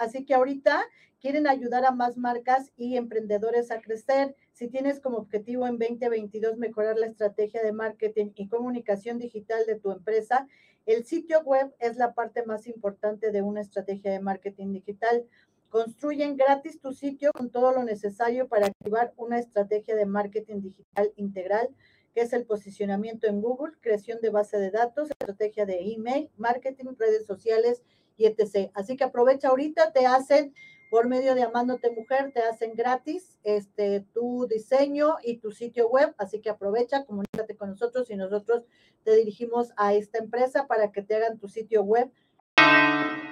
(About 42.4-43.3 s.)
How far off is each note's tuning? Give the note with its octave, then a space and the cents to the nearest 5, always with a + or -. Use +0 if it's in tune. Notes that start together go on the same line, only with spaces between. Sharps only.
D3 +0 D#4 +0 E5 +0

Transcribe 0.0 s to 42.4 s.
Así que ahorita quieren ayudar a más marcas y emprendedores a crecer. Si tienes como objetivo en 2022 mejorar la estrategia de marketing y comunicación digital de tu empresa, el sitio web es la parte más importante de una estrategia de marketing digital. Construyen gratis tu sitio con todo lo necesario para activar una estrategia de marketing digital integral, que es el posicionamiento en Google, creación de base de datos, estrategia de email, marketing, redes sociales etc. Así que aprovecha ahorita, te hacen por medio de Amándote Mujer, te hacen gratis este, tu diseño y tu sitio web, así que aprovecha, comunícate con nosotros y nosotros te dirigimos a esta empresa para que te hagan tu sitio web